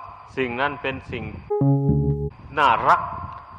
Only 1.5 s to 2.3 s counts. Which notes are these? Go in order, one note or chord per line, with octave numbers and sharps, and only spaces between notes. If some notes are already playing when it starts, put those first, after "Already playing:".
Already playing: G#4
C#3
D2